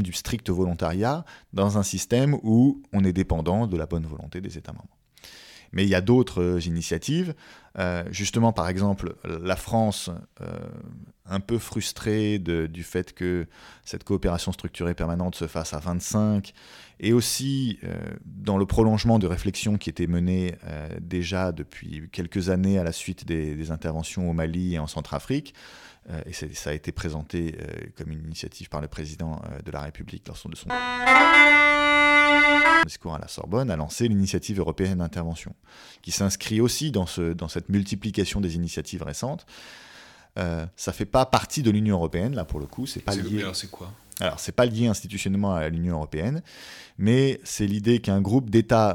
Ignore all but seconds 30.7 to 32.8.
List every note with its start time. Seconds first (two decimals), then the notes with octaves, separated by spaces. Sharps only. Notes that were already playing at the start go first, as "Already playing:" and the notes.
Already playing: B3
31.06 C4
31.15 D4
31.19 E4
31.33 D4
31.46 D4
32.65 E4